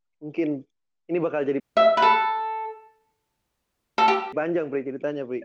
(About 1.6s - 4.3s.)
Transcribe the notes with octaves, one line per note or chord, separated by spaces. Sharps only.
E5
B4
A4
A4
G4